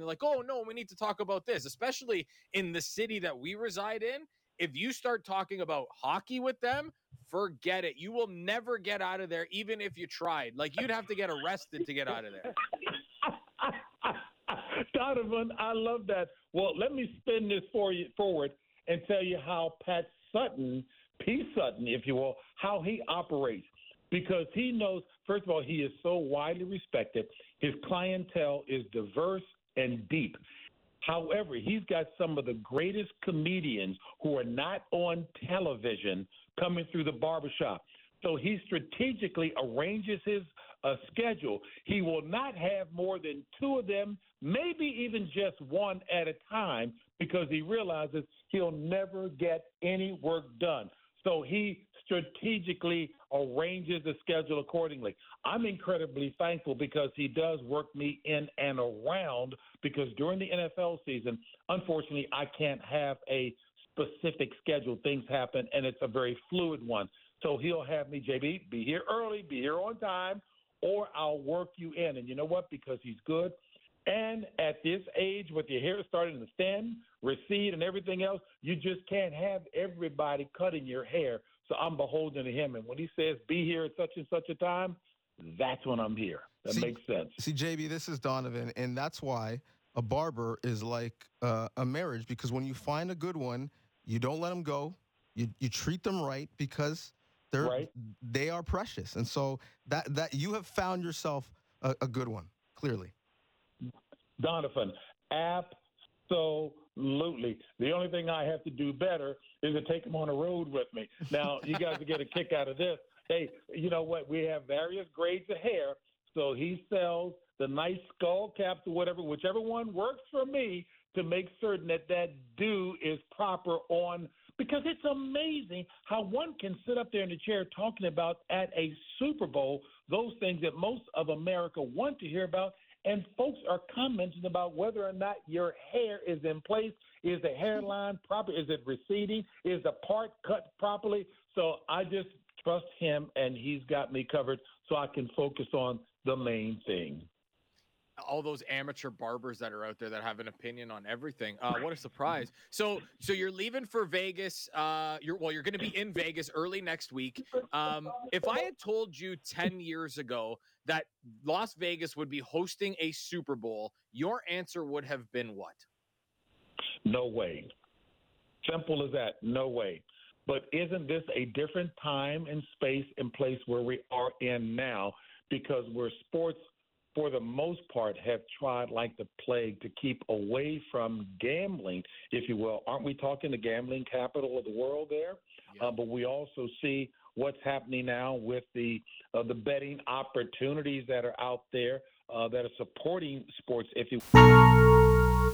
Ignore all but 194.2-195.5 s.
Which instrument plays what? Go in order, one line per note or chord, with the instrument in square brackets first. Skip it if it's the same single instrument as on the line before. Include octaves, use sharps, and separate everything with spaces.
[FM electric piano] B1 A4 A#5 C#6 F6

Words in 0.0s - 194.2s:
They're like, oh, no, we need to talk about this, especially in the city that we reside in. If you start talking about hockey with them, forget it. You will never get out of there, even if you tried. Like, you'd have to get arrested to get out of there. Donnovan, I love that. Well, let me spin this for you forward and tell you how Pat Sutton, P. Sutton, if you will, how he operates. Because he knows, first of all, he is so widely respected. His clientele is diverse and deep. However, he's got some of the greatest comedians who are not on television coming through the barbershop. So he strategically arranges his uh, schedule. He will not have more than two of them, maybe even just one at a time, because he realizes he'll never get any work done. So he strategically arranges the schedule accordingly. I'm incredibly thankful because he does work me in and around because during the NFL season, unfortunately, I can't have a specific schedule. Things happen and it's a very fluid one. So he'll have me, JB, be here early, be here on time, or I'll work you in. And you know what? Because he's good. And at this age, with your hair starting to thin, recede, and everything else, you just can't have everybody cutting your hair. So I'm beholden to him. And when he says, be here at such and such a time, that's when I'm here. That see, makes sense. See, JB, this is Donnovan. And that's why a barber is like uh, a marriage because when you find a good one, you don't let them go. You, you treat them right because they're right. they are precious, and so that that you have found yourself a, a good one, clearly. Donnovan, absolutely. The only thing I have to do better is to take him on the road with me. Now, you guys will get a kick out of this. Hey, you know what? We have various grades of hair, so he sells the nice skull caps or whatever, whichever one works for me to make certain that that do is proper on because it's amazing how one can sit up there in the chair talking about at a Super Bowl those things that most of America want to hear about. And folks are commenting about whether or not your hair is in place. Is the hairline proper? Is it receding? Is the part cut properly? So I just trust him, and he's got me covered so I can focus on the main thing all those amateur barbers that are out there that have an opinion on everything. Uh, what a surprise! So, so you're leaving for Vegas. Uh, you're well, you're going to be in Vegas early next week. Um, if I had told you ten years ago that Las Vegas would be hosting a Super Bowl, your answer would have been what? No way. Simple as that. No way. But isn't this a different time and space and place where we are in now? Because we're sports for the most part, have tried like the plague to keep away from gambling, if you will. Aren't we talking the gambling capital of the world there? Yeah. Uh, but we also see what's happening now with the uh, the betting opportunities that are out there uh, that are supporting sports, if you